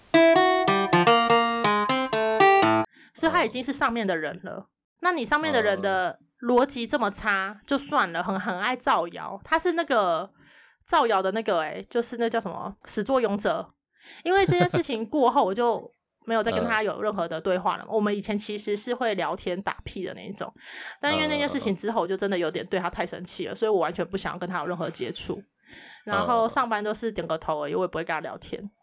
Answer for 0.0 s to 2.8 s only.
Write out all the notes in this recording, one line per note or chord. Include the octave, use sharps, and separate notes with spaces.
E4
F#4
G3
F3
A#3
A#3
G#3
C4
A3
G4
A2